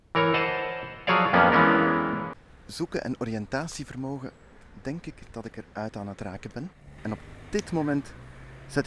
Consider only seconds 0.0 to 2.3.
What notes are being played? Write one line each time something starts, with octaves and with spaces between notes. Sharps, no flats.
E3 A#4 C#5 A#5
C5 D#5 F#5 A5
F3 F#3 G#4 C#5 D5 F5
F2 A#2 A#3 B3 C#4
E3 G#3 B3 C#4 D4 A#4